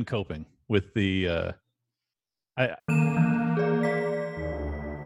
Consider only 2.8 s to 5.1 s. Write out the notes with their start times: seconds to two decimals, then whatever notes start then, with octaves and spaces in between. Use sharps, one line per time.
2.88 D#3 A#3 D#7 E7
3.17 E3
3.57 G#4 D5
3.83 D5 B6
4.37 D#2
4.52 D2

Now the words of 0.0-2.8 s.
coping with the? Uh, I